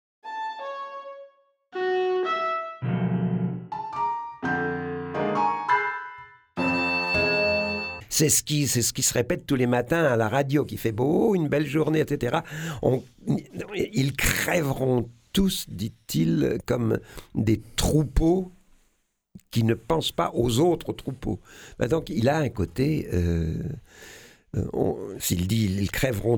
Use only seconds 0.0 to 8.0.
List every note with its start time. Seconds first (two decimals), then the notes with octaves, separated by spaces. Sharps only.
0.24 A5
0.61 C#5
1.74 F#4
2.25 E5
2.82 B2 D3 F3 F#3 A3
3.72 A5
3.93 A#5 D6
4.42 F2 D3 G6
5.14 D3 D#3 G#3 A#3 D4
5.35 G#5 A#5 C#6
5.68 B5 E6 F#6 G6 A6 C7
6.57 F2 C4 A5
7.14 E2 G#3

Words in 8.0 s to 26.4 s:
c'est ce qui c'est ce qui se répète tous les matins à la radio qui fait beau une belle journée etc On, ils crèveront tous dit-il comme des troupeaux qui ne pensent pas aux autres troupeaux bah, donc il a un côté euh, euh, s'il dit ils crèveront